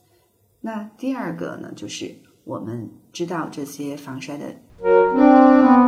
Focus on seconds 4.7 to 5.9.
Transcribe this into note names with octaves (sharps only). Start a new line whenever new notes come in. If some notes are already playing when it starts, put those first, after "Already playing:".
F#3 A#4
C4 D4
B3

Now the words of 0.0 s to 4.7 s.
那第二个呢，就是我们。知道这些防晒的